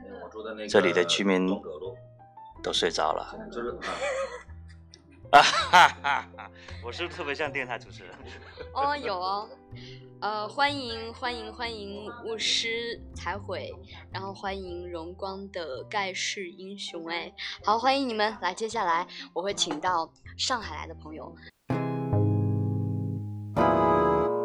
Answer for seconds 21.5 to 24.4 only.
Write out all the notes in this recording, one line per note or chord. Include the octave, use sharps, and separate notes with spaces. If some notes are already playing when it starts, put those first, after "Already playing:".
C3 E3 G#3 G#5
G#2
D2 A#2 F3 G#3 B3 E4 G#4 B5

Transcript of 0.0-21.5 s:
这里的居民都睡着了。就是啊，啊哈哈哈！我是不是特别像电台主持人？哦，有哦，呃，欢迎欢迎欢迎巫师彩绘，然后欢迎荣光的盖世英雄，哎，好，欢迎你们来。接下来我会请到上海来的朋友，